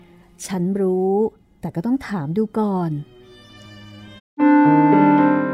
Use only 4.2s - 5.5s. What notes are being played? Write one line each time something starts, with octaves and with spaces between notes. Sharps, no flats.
C4 D4
D#3
G3
C4